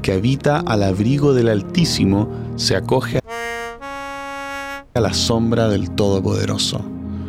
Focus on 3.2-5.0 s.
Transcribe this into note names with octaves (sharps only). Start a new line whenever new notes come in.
A#3
C#4